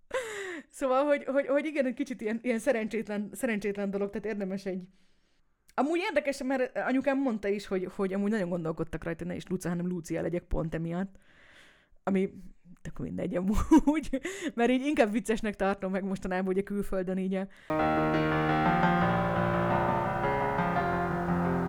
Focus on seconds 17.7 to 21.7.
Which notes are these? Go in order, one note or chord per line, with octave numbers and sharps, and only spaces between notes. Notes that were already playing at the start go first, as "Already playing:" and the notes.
Already playing: D#3 D#4
D#2
D#3
D#3
D#2
D#2
F3
F3
A#1
A#1
A#1
A#1
C#2
C#2
C#2
C#3
C#2
F3
F1 F4
F3
F1
F2
C3